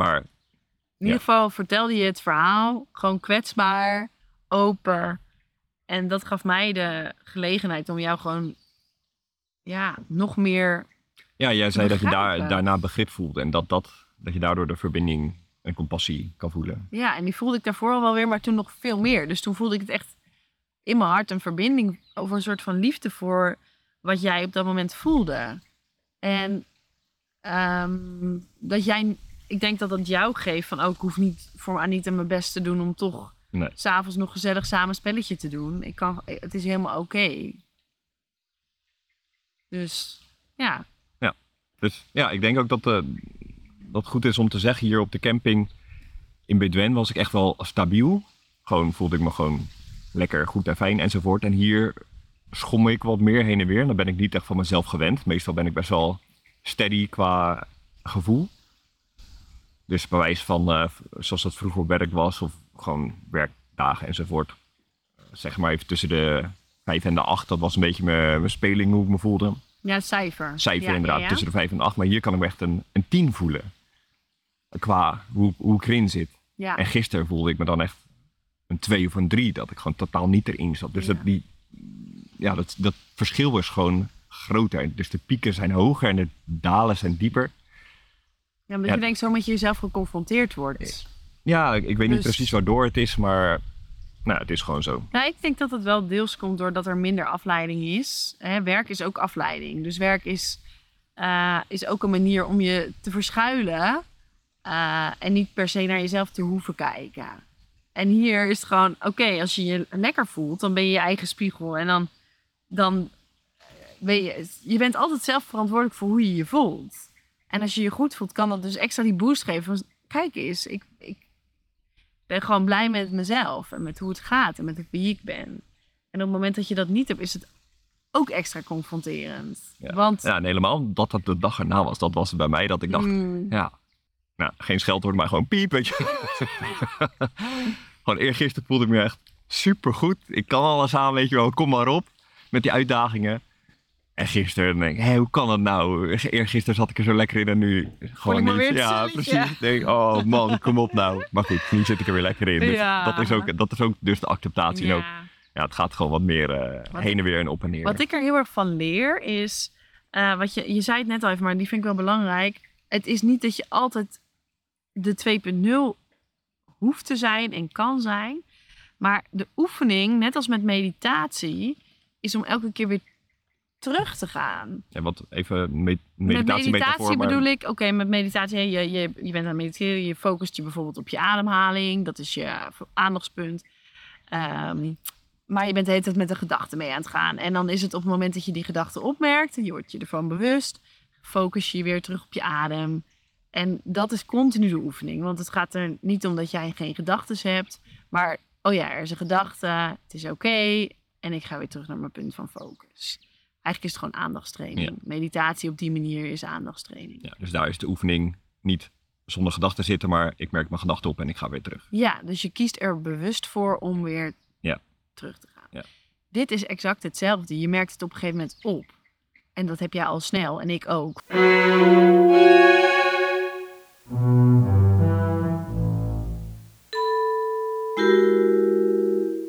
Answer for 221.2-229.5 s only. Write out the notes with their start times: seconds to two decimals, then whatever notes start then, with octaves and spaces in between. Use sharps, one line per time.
221.32 F#3 B4
221.80 F4
222.30 F#4 C#5 G#5
224.10 B2
224.61 G2
225.00 E3
225.67 A1
226.93 A4 B5
227.97 G#3 E4 F#4 G4 A#4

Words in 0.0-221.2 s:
Maar In ieder geval vertelde je het verhaal gewoon kwetsbaar, open. En dat gaf mij de gelegenheid om jou gewoon ja, nog meer. ja, jij zei dat je daar, daarna begrip voelde. En dat, dat, dat je daardoor de verbinding en compassie kan voelen. Ja, en die voelde ik daarvoor al wel weer, maar toen nog veel meer. Dus toen voelde ik het echt in mijn hart een verbinding over een soort van liefde voor wat jij op dat moment voelde. En ehm, dat jij, ik denk dat dat jou geeft van, oh, ik hoef niet voor Anita mijn best te doen om toch Nee. s'avonds nog gezellig samen een spelletje te doen. Ik kan, het is helemaal oké. Dus ja, Dus ja, ik denk ook dat, eh, dat goed is om te zeggen hier op de camping in Bedwen was ik echt wel stabiel. Gewoon voelde ik me gewoon lekker goed en fijn enzovoort. En hier schommel ik wat meer heen en weer. Dan ben ik niet echt van mezelf gewend. Meestal ben ik best wel steady qua gevoel. Dus bij wijze van, eh, zoals dat vroeger op werk was, of gewoon werkdagen enzovoort. Zeg maar even tussen de vijf en de acht. Dat was een beetje mijn, mijn speling, hoe ik me voelde ja cijfer. cijfer Ja, inderdaad, ja, ja. tussen de 5 en de 8. Maar hier kan ik me echt een, een 10 voelen. Qua hoe, hoe ik erin zit. Ja. En gisteren voelde ik me dan echt een 2 of een 3. Dat ik gewoon totaal niet erin zat. Dus dat, die, ja, dat, dat verschil was gewoon groter. Dus de pieken zijn hoger en de dalen zijn dieper. Ja, Ja. je denkt zo met jezelf geconfronteerd wordt. Ja, ik, ik weet niet Dus- precies waardoor het is, maar nou, het is gewoon zo. Ja, ik denk dat het wel deels komt doordat er minder afleiding is. Hè, werk is ook afleiding. Dus werk is, eh, is ook een manier om je te verschuilen. eh, en niet per se naar jezelf te hoeven kijken. En hier is het gewoon, oké, als je je lekker voelt, dan ben je je eigen spiegel. En dan, dan ben je, je bent altijd zelf verantwoordelijk voor hoe je je voelt. En als je je goed voelt, kan dat dus extra die boost geven. Van, kijk eens, ik, ik ben gewoon blij met mezelf en met hoe het gaat en met wie ik ben. En op het moment dat je dat niet hebt, is het ook extra confronterend. Ja. Want Ja, en helemaal dat dat de dag erna was. Dat was het bij mij dat ik dacht, mm, Ja. Nou, geen scheldwoord, maar gewoon piep, weet je. gewoon eergisteren voelde ik me echt supergoed. Ik kan alles aan, weet je wel. Kom maar op met die uitdagingen. En gisteren denk ik, hé, hoe kan dat nou? Eergisteren zat ik er zo lekker in en nu gewoon niet. weer ja, precies. Denk, oh man, kom op nou. Maar goed, nu zit ik er weer lekker in. Dus Ja. dat, is ook, dat is ook dus de acceptatie. En ook, ja. ja, het gaat gewoon wat meer eh, Wat- heen en weer en op en neer. Wat ik er heel erg van leer is, eh, wat je, je zei het net al even, maar die vind ik wel belangrijk. Het is niet dat je altijd de 2.0 hoeft te zijn en kan zijn. Maar de oefening, net als met meditatie, is om elke keer weer terug te gaan. Ja, wat even me- Met meditatie, meditatie metafoor, maar- bedoel ik, oké, met meditatie, je, je, je bent aan het mediteren, je focust je bijvoorbeeld op je ademhaling, dat is je aandachtspunt. Ehm, maar je bent de hele tijd met de gedachten mee aan het gaan. En dan is het op het moment dat je die gedachten opmerkt, je wordt je ervan bewust, focus je weer terug op je adem. En dat is continu de oefening, want het gaat er niet om dat jij geen gedachten hebt, maar oh ja, er is een gedachte, het is oké en ik ga weer terug naar mijn punt van focus. Eigenlijk is het gewoon aandachtstraining. Ja. Meditatie op die manier is aandachtstraining. Ja, dus daar is de oefening niet zonder gedachten zitten, maar ik merk mijn gedachten op en ik ga weer terug. Ja, dus je kiest er bewust voor om weer Ja. terug te gaan. Ja. Dit is exact hetzelfde. Je merkt het op een gegeven moment op. En dat heb jij al snel en ik ook.